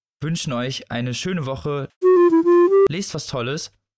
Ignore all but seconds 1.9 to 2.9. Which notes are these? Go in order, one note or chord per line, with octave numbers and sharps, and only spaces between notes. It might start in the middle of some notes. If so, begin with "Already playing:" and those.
F#4
F4
E4
F4
G4